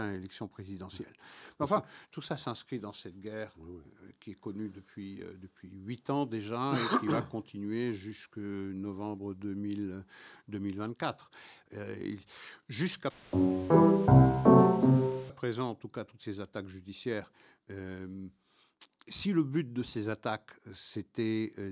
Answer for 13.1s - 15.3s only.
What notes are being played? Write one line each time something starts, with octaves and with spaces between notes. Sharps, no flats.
F#2
E3 G3
C2
C3 F#3 A3
C3